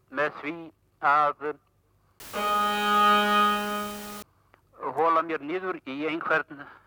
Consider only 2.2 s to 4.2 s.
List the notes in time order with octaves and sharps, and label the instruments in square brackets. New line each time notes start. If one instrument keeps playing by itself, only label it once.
[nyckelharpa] G#3 D#5